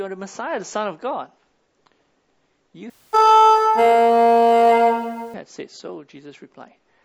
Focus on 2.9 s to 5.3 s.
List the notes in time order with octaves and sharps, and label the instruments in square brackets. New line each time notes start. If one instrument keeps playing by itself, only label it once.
[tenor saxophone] A4
A#3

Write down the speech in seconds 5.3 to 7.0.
have said so, Jesus replied.